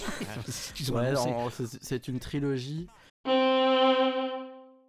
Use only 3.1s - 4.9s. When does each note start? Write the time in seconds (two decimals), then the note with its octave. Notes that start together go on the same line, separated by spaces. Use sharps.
3.26 C4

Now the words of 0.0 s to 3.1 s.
c'est une trilogie.